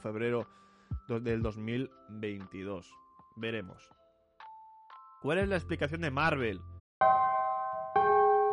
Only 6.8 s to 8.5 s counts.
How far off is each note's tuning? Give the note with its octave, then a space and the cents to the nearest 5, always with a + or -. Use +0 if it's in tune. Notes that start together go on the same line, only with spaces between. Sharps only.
E5 -45 G5 -35 C6 +0
G#4 +0 G5 +0 C#6 -30